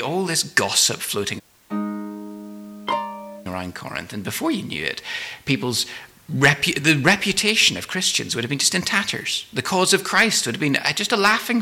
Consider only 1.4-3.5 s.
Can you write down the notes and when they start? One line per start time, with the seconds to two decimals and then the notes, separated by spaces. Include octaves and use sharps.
1.70 G#3 D#4
2.88 D5 A#5 C6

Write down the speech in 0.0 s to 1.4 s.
all this gossip floating